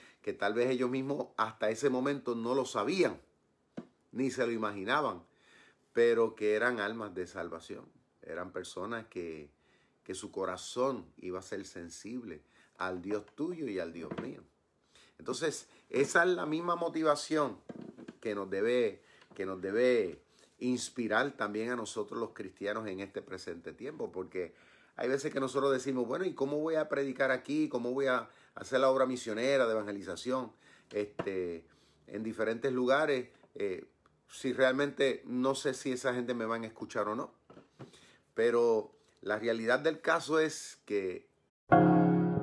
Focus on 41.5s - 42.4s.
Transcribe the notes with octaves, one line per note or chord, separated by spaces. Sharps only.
C#3 F3 D#4 C#5 F5 F#5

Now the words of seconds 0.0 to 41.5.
que tal vez ellos mismos hasta ese momento no lo sabían, ni se lo imaginaban, pero que eran almas de salvación, eran personas que, que su corazón iba a ser sensible al Dios tuyo y al Dios mío. Entonces, esa es la misma motivación que nos debe que nos debe inspirar también a nosotros los cristianos en este presente tiempo, porque hay veces que nosotros decimos, bueno, ¿y cómo voy a predicar aquí? ¿Cómo voy a hacer la obra misionera de evangelización este, en diferentes lugares? Eh, si realmente no sé si esa gente me van a escuchar o no. Pero la realidad del caso es que